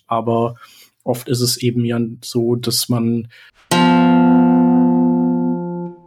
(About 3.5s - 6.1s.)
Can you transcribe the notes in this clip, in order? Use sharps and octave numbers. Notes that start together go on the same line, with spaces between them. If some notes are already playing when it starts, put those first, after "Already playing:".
F3 B3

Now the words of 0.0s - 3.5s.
Aber oft ist es eben ja so, dass man